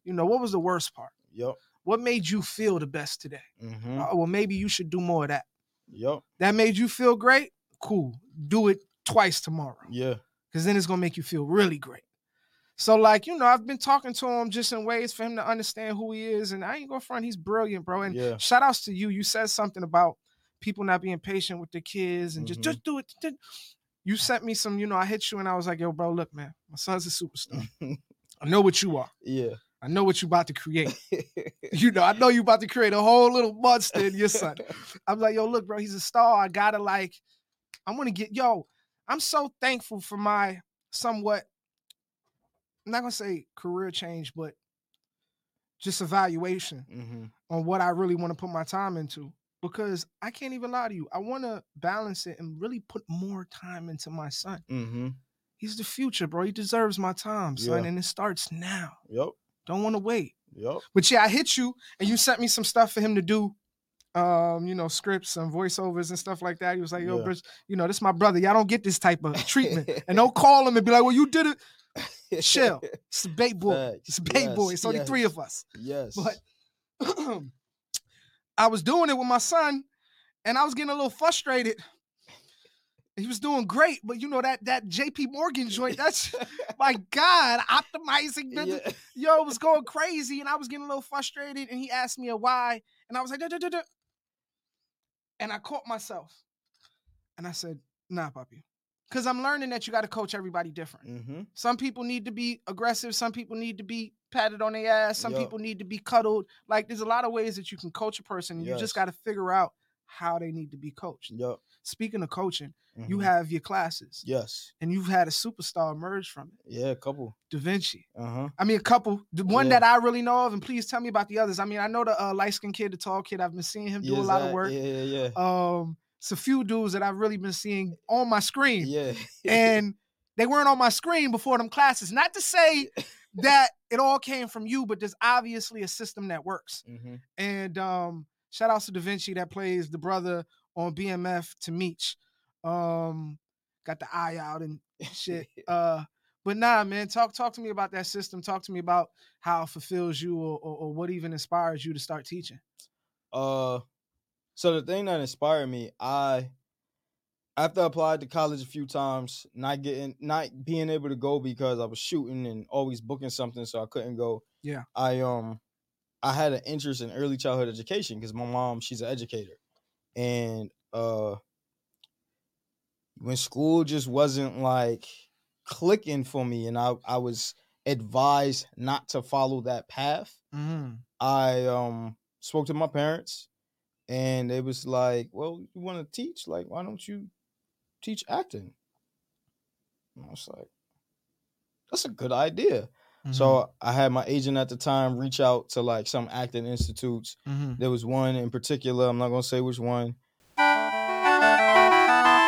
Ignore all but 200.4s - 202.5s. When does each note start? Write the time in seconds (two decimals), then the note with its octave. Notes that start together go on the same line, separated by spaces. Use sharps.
200.58 D4 G5 B5
200.75 A3
200.92 A3
201.08 F#4
201.24 D4 F#5 A5
201.41 A3 F#5 A5
201.57 A3 E5 G5
201.67 C6
201.74 F#4 G5 B5
201.91 E4 G5 B5
202.08 B3 F#5 A5
202.25 E4 A5 C6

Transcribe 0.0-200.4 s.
You know, what was the worst part? Yep. What made you feel the best today? Mm-hmm. Oh, well, maybe you should do more of that. Yep. That made you feel great? Cool. Do it twice tomorrow. Yeah. Because then it's gonna make you feel really great. So, like, you know, I've been talking to him just in ways for him to understand who he is. And I ain't gonna front, he's brilliant, bro. And Yeah. shout outs to you. You said something about people not being patient with their kids and just Mhm. just do it. You sent me some, you know, I hit you and I was like, yo, bro, look, man, my son's a superstar. I know what you are. Yeah. I know what you about to create. You know, I know you about to create a whole little monster in your son. I'm like, yo, look, bro, he's a star. I gotta like, I'm gonna get yo. I'm so thankful for my somewhat, I'm not gonna say career change, but just evaluation hmm on what I really want to put my time into. Because I can't even lie to you. I want to balance it and really put more time into my son. hmm He's the future, bro. He deserves my time, son. Yeah. And it starts now. Yep. Don't want to wait. Yep. But yeah, I hit you and you sent me some stuff for him to do. Um, you know, scripts and voiceovers and stuff like that. He was like, yo, Yeah. Bruce, you know, this is my brother. Y'all don't get this type of treatment. and don't call him and be like, well, you did it. Shell, It's a bait boy. It's a bait Yes, boy. It's only yes. three of us. Yes. But I was doing it with my son, and I was getting a little frustrated. He was doing great, but you know that that JP Morgan joint, that's my God, optimizing yeah. yo, it was going crazy, and I was getting a little frustrated, and he asked me a why, and I was like, "Duh, duh, duh, duh." and I caught myself, and I said, nah, puppy. Because I'm learning that you got to coach everybody different. hmm Some people need to be aggressive. Some people need to be patted on the ass. Some Yup. people need to be cuddled. Like there's a lot of ways that you can coach a person. You Yes. just got to figure out how they need to be coached. Yep. Speaking of coaching, you Mhm. have your classes, Yes. and you've had a superstar emerge from it. Yeah. A couple. Da'Vinchi. Uh huh. I mean, a couple. The one Yeah. that I really know of, and please tell me about the others. I mean, I know the uh, light skinned kid, the tall kid. I've been seeing him do a lot of work. Yeah, yeah. Yeah. Um, it's a few dudes that I've really been seeing on my screen. Yeah. and they weren't on my screen before them classes. Not to say that it all came from you, but there's obviously a system that works. hmm And um, shout outs to Da'Vinchi that plays the brother on BMF to Meech. Um, got the eye out and shit. uh, but nah, man, talk talk to me about that system. Talk to me about how it fulfills you or, or, or what even inspires you to start teaching. Uh, so the thing that inspired me, I after I applied to college a few times, not getting, not being able to go because I was shooting and always booking something, so I couldn't go. Yeah. I um, I had an interest in early childhood education because my mom, she's an educator, and uh, when school just wasn't like clicking for me, and I I was advised not to follow that path. Mm-hmm. I um spoke to my parents and they was like, Well, you want to teach? Like, why don't you teach acting? And I was like, That's a good idea. Mm-hmm. So I had my agent at the time reach out to like some acting institutes. mm-hmm. There was one in particular, I'm not gonna say which one.